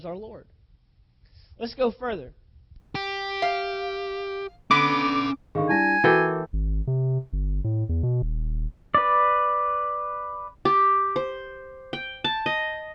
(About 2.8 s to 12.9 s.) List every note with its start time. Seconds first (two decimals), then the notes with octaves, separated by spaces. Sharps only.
2.95 G4
3.42 F5
4.71 D3 B3 C#4 B5 D6
5.55 D3 D#3 G#4 F5 C#6
5.69 G3 D4 E4 G#5 A5 A#6
6.04 E3 A#3 F#4 A4 A#4 G5 D6
6.53 G#1
6.87 C3
7.33 G1
7.64 A2
7.89 E2
8.03 B2
8.22 D#1
8.94 B4 D5
10.65 G4
11.16 C5
11.93 G5
12.24 A5
12.46 D#5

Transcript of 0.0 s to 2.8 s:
our Lord. Let's go further.